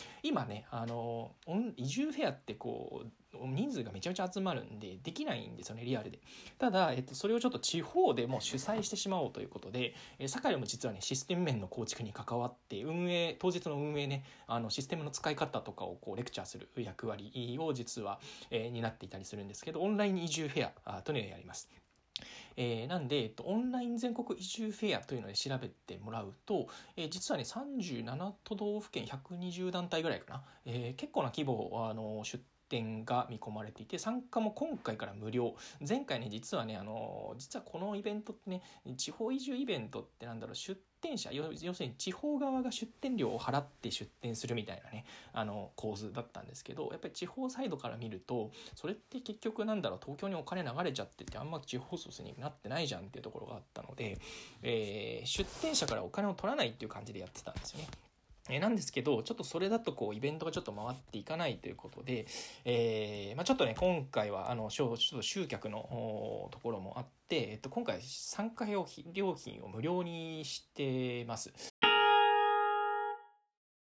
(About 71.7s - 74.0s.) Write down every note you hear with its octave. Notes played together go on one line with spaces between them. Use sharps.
G#4 A#4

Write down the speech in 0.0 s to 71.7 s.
今ね、あの移住フェアってこう人数がめちゃめちゃ集まるんでできないんですよねリアルで。ただ、えっと、それをちょっと地方でも主催してしまおうということで、え酒井も実はねシステム面の構築に関わって運営当日の運営ねあのシステムの使い方とかをこうレクチャーする役割を実は、えー、担っていたりするんですけどオンライン移住フェアというのをやります。えー、なんで、えっと、オンライン全国移住フェアというので調べてもらうと、えー、実はね、37都道府県120団体ぐらいかな、えー、結構な規模、あの、出展が見込まれていて参加も今回から無料 前回ね実はねあの実はこのイベントってね地方移住イベントってなんだろう出店者要するに地方側が出店料を払って出店するみたいなねあの構図だったんですけどやっぱり地方サイドから見るとそれって結局なんだろう東京にお金流れちゃっててあんま地方ソースになってないじゃんっていうところがあったので、えー、出店者からお金を取らないっていう感じでやってたんですよね。えなんですけど、ちょっとそれだとこう、イベントがちょっと回っていかないということで、えー、まあ、ちょっとね、今回は、あの、ちょっと集客のところもあって、えっと、今回参加料金料金を無料にしてます。